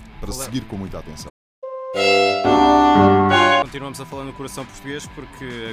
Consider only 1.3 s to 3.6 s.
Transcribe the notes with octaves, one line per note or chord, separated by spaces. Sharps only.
C5
G2 E5 F5
C2 D4 F#4
G2
F4 C#5 G5 G#5 F#6